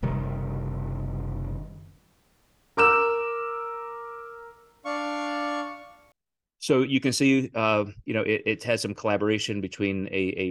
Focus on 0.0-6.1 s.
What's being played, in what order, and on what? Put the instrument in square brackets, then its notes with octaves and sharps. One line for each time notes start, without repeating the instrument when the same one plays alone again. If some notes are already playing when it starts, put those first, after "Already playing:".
[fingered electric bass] F#1 C3 D#3 G3
[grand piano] A#4 D6 E6 E7
[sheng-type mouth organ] D4 F5 C#6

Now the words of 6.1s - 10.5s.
So you can see, uh, you know, it, it, has some collaboration between a, a